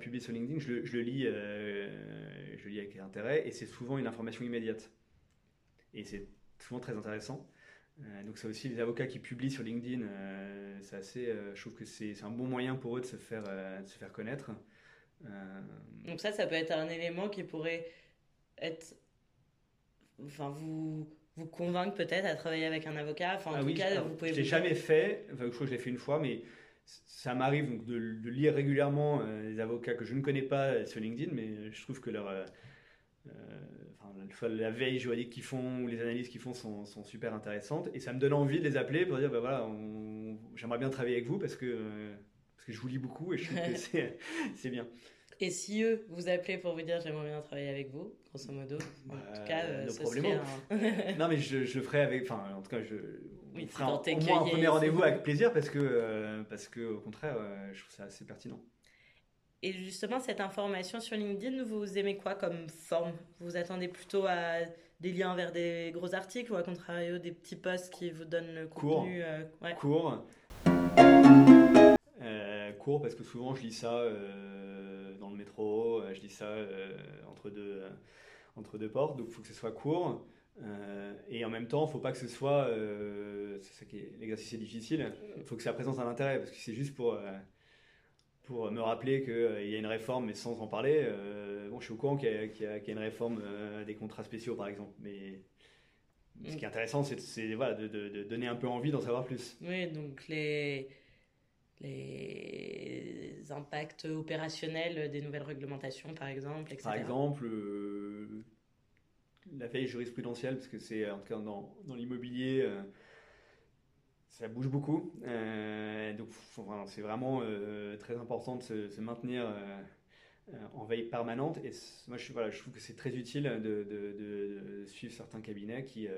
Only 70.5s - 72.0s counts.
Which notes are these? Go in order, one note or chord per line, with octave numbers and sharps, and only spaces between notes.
F2
C#4 F4 A#4 C#5 D#5 F5
C#3 C4 C#4 A5
C4 E4
E4 G#4 D#5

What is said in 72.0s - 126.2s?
Euh, court parce que souvent je lis ça euh, dans le métro, euh, je lis ça entre, deux, entre deux portes, donc il faut que ce soit court. et en même temps, il ne faut pas que ce soit. qui est l'exercice est difficile. Il faut que ça présente un intérêt parce que c'est juste pour, pour me rappeler qu'il y a une réforme, mais sans en parler. bon, je suis au courant qu'il y, y, a une réforme des contrats spéciaux, par exemple, mais ce qui est intéressant, c'est voilà, de, de, donner un peu envie d'en savoir plus. Oui, donc les les impacts opérationnels des nouvelles réglementations, par exemple, etc. Par exemple, euh, la veille jurisprudentielle, parce que c'est en tout cas dans, dans l'immobilier, euh, ça bouge beaucoup. Euh, donc c'est vraiment très important de se, maintenir en veille permanente. Et moi, je, voilà, je trouve que c'est très utile de, de, suivre certains cabinets qui,